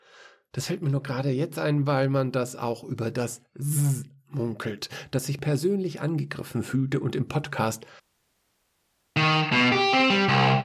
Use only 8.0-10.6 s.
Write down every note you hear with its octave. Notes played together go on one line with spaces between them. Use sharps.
D#3
B2
G4
C4
G3
C2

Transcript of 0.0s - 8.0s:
Das fällt mir nur gerade jetzt ein, weil man das auch über das S munkelt, das sich persönlich angegriffen fühlte und im Podcast